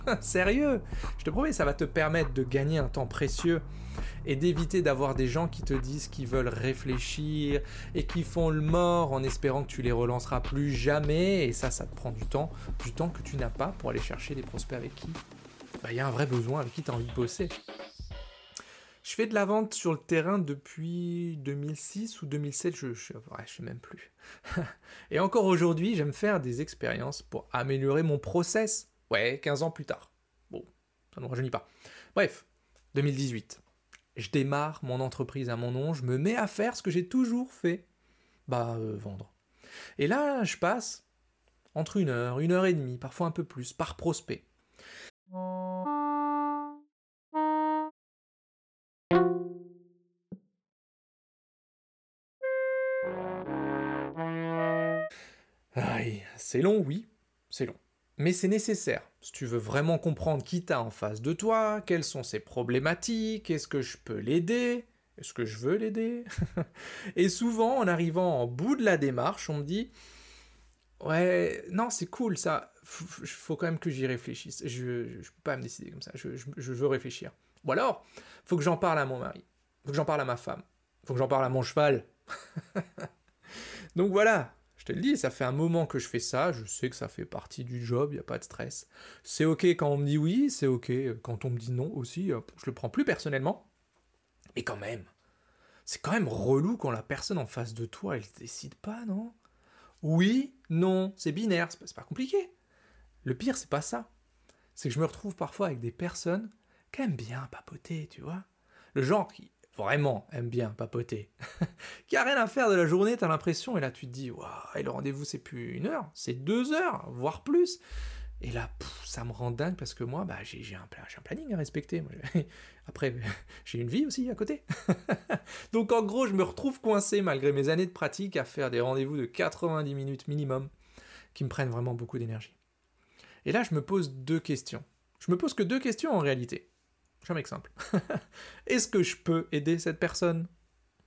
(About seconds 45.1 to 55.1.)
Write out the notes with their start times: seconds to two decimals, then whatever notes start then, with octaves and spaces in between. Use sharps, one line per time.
45.29 F#3
45.85 D4
47.35 D#4
49.11 F3 F4 F#4
52.43 C5
53.01 G#1 F#3
53.44 C#2 C#3 D#4
54.15 E3
54.57 D#5